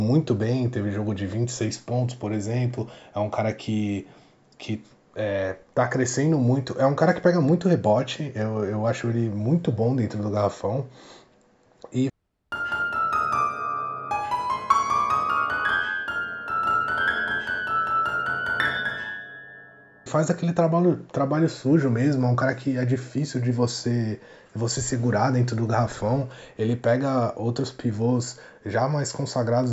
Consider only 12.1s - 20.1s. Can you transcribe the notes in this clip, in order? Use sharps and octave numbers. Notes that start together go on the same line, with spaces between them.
F6
F6
E6
D#6
D6
G#5
B5
C6
C#6
D6
D#6
F6
F#6
G#6
G6
F6
E6
E6
F6
F#6
G6
G#6
G6
F#6
E6
E6
F6
F#6
F#6
A6
G#6
G#6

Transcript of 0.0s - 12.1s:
muito bem, teve jogo de 26 pontos, por exemplo, é um cara que, que é, tá crescendo muito, é um cara que pega muito rebote, eu, eu acho ele muito bom dentro do garrafão, e